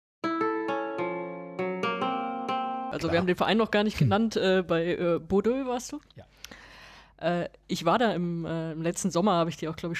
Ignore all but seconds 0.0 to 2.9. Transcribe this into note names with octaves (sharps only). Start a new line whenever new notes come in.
E4
A4
C#4
F3
F#3
A#3
C4
C4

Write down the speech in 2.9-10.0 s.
Also Klar. wir haben den Verein noch gar nicht genannt. Äh, bei äh, Bordeaux warst du? Ja. Äh, ich war da im, äh, im letzten Sommer, habe ich dir auch, glaube ich,